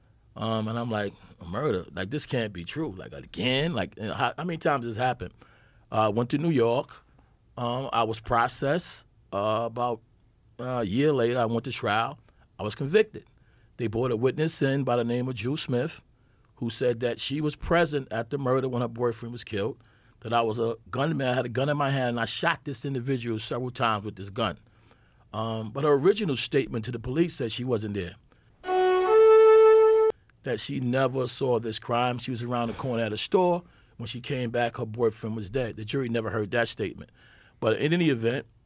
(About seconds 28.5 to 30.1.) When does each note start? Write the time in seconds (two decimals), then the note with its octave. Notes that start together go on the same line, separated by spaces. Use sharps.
28.66 F#4
29.09 A4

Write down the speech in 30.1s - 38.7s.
that she never saw this crime. She was around the corner at a store. When she came back, her boyfriend was dead. The jury never heard that statement. But in any event,